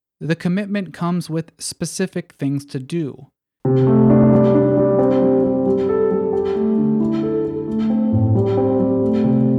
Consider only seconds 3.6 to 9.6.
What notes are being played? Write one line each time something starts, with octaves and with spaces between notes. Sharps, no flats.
C3
A3
D4
G3
D4
G3
C4
G3
G3
G3
A4
G3
G4
A3
D3
E4
A4
A4
A3
C4
A2
G3
C4
G3
A3
C3